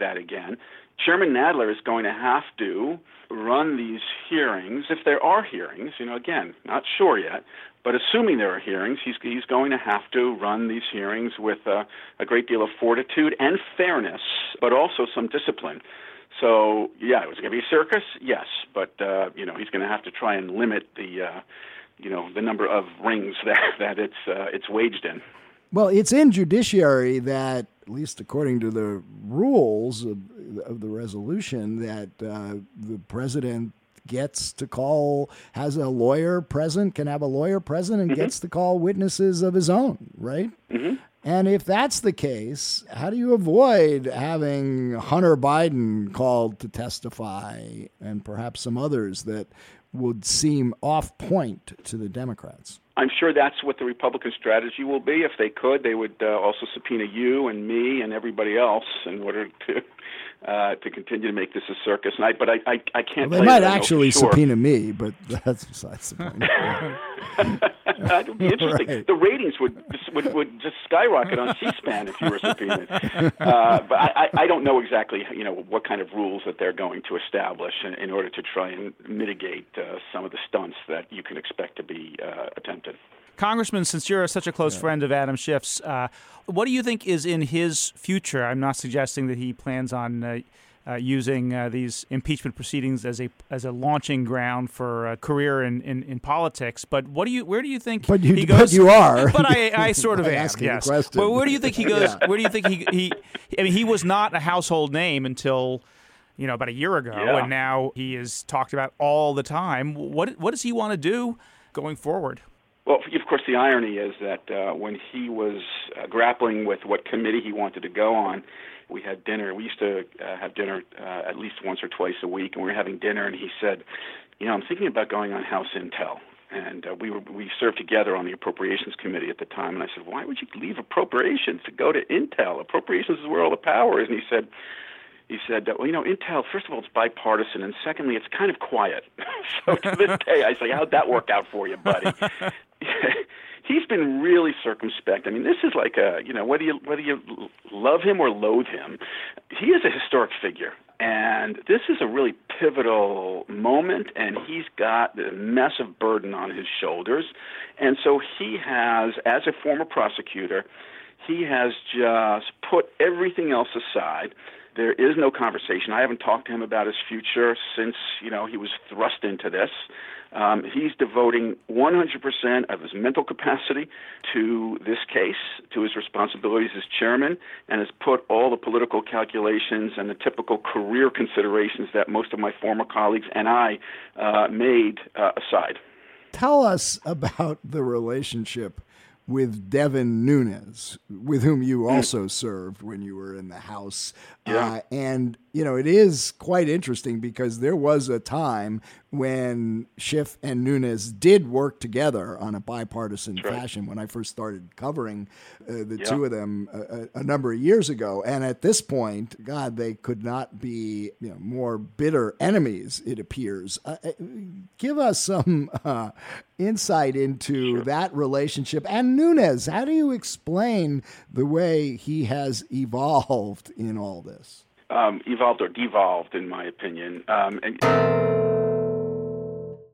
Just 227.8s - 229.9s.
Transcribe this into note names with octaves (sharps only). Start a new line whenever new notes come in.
E2 B2 A3 C4 A#4